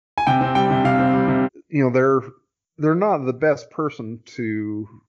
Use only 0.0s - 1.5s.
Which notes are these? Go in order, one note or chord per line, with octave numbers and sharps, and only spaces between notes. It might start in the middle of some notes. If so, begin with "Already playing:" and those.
G#5
C3 G5
C4
G3 G5
C3
C3 F5
C4
G3
C3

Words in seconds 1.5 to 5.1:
you know they're they're not the best person to